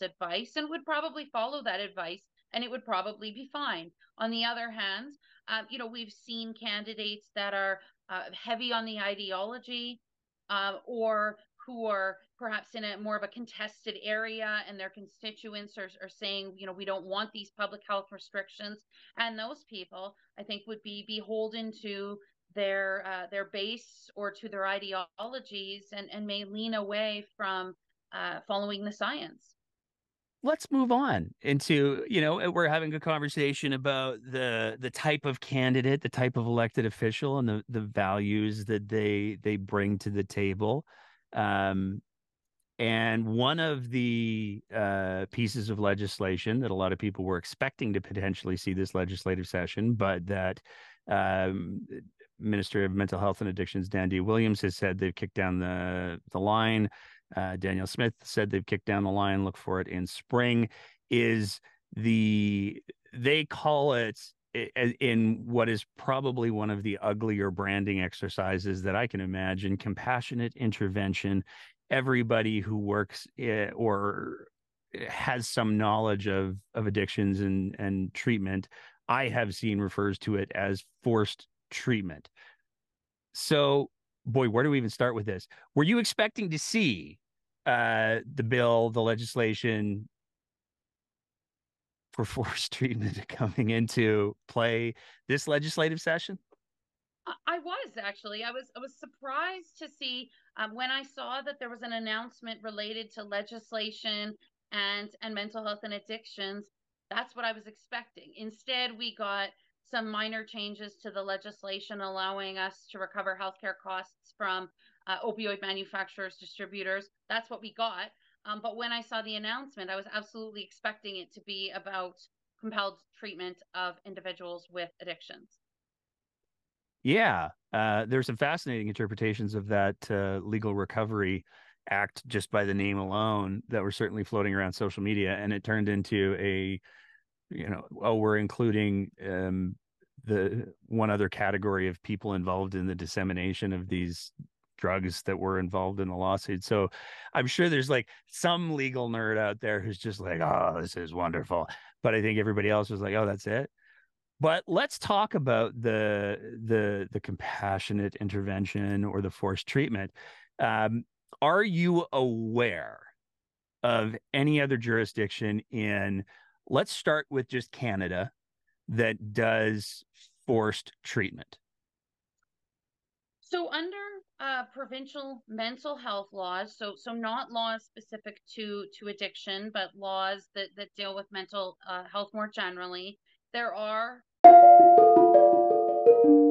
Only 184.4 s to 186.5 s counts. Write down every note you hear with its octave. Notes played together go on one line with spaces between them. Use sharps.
F4 F5
D5
F4
A4
F4
D5
F4
A4
D5
A#4
D4